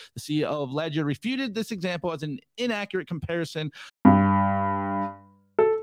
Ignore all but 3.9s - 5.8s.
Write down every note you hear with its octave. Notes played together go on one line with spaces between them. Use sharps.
G2
A4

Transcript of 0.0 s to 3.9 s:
The CEO of Ledger refuted this example as an inaccurate comparison.